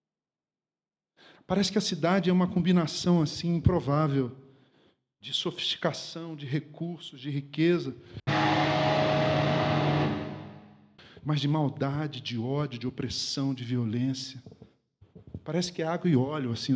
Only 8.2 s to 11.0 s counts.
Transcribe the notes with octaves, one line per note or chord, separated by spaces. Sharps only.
D2 G#2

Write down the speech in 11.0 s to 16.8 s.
mas de maldade, de ódio, de opressão, de violência. Parece que é água e óleo, assim.